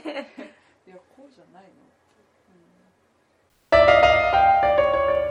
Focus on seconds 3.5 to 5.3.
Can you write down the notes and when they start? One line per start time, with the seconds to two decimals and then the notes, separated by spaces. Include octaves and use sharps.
3.72 D5 E5
3.88 D#5 F5
4.03 D#5 F5
4.33 F5 G5
4.63 D5
4.78 C#5
4.94 C#5
5.08 D5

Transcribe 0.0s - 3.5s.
いやこうじゃないの。っ